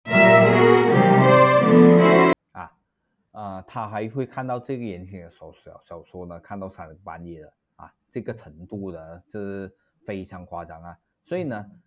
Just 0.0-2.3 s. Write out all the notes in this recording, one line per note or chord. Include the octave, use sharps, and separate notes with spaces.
A#2 F#3 G3 A#3 A#4 E5
B3 F#4 G#4 A#4
C3 D#3 F#3 G3 A#3 G4
C5 D5
D3 F3 G#3 A3 B3
C#4 E4 F#4 C5